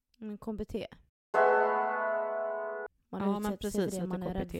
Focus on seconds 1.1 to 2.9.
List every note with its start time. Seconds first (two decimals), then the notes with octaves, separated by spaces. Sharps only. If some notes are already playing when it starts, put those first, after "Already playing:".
1.34 G#3 A3 B3 E5